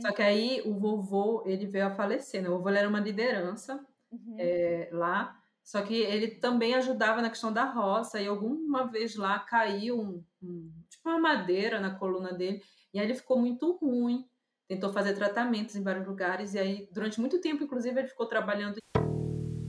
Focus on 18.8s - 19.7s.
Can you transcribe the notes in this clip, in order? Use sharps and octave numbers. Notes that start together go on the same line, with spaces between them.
D#1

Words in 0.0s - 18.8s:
Só que aí o vovô, ele veio a falecer, né? O vovô era uma liderança uhum. é, lá, só que ele também ajudava na questão da roça, e alguma vez lá caiu um, um, tipo uma madeira na coluna dele, e aí ele ficou muito ruim, tentou fazer tratamentos em vários lugares, e aí durante muito tempo, inclusive, ele ficou trabalhando